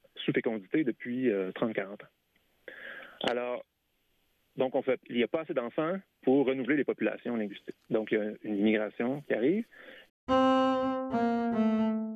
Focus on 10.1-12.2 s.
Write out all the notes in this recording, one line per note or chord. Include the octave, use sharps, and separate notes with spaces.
C4
A#3
A3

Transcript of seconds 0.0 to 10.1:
sous-fécondité depuis 30-40 euh, ans. Alors, donc on fait, il n'y a pas assez d'enfants pour renouveler les populations linguistiques. Donc il y a une immigration qui arrive.